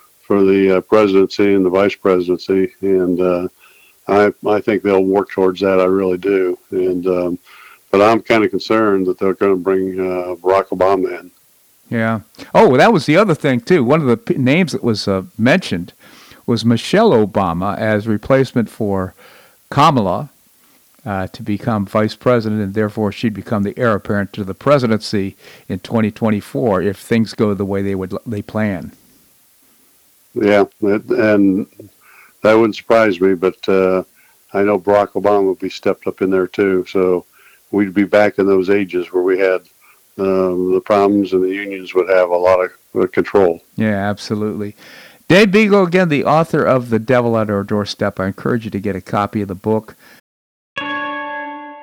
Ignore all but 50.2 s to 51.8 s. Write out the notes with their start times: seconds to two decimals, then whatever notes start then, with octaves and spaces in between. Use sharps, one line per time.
50.78 D4 C#5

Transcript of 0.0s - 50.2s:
for the uh, presidency and the vice presidency, and I I think they'll work towards that. I really do, and um, but I'm kind of concerned that they're going to bring uh, Barack Obama in. Yeah. Oh, well, that was the other thing too. One of the p- names that was uh, mentioned was Michelle Obama as replacement for Kamala uh, to become vice president, and therefore she'd become the heir apparent to the presidency in 2024 if things go the way they would they plan. Yeah, and that wouldn't surprise me, but uh, I know Barack Obama would be stepped up in there too. So we'd be back in those ages where we had um, the problems and the unions would have a lot of uh, control. Yeah, absolutely. Dave Bego, again, the author of The Devil at Our Doorstep. I encourage you to get a copy of the book.